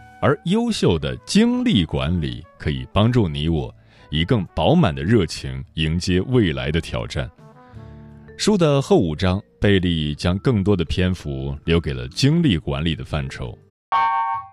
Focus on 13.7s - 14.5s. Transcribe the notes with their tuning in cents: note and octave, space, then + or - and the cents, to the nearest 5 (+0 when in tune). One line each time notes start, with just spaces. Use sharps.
G5 +0 A#5 -35 C#6 +0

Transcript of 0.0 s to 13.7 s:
而优秀的精力管理可以帮助你我以更饱满的热情迎接未来的挑战。书的后五章，贝利将更多的篇幅留给了精力管理的范畴。